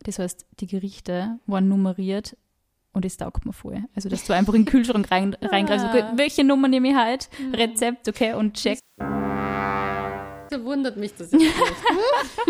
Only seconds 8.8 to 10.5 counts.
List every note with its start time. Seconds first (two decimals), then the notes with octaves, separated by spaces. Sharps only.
9.00 C#2 G2